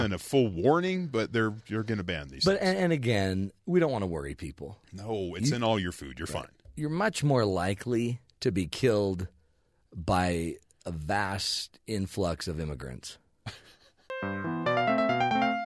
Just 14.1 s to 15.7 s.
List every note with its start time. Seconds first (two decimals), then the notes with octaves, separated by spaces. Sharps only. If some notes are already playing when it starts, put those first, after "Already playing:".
Already playing: C5
14.22 G2
14.44 E3 B3
14.66 B2 D5
14.77 F5
14.87 A3 C4 E5
14.98 E5
15.09 B2 F5
15.20 G5
15.31 A3 C4 G5
15.42 F5